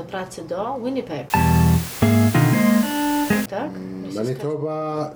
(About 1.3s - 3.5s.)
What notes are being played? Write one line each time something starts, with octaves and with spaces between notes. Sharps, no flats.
E2 B2 G3 A5
G#2 A#3 G#4 E5
B2 D3 D#3 D#4 F4
G#3 A#3 C5 D#5
D4
G#3 A#3 C4